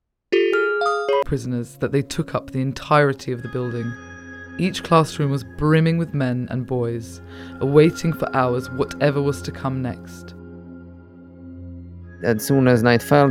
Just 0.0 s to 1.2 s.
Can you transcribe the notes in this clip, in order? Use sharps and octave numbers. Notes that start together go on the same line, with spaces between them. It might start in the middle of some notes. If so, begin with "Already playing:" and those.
F4 G4 A4
G#4 F6
F5 D#6
G#4 C#5 B5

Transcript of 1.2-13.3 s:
prisoners that they took up the entirety of the building. Each classroom was brimming with men and boys, awaiting for hours whatever was to come next. As soon as night fell,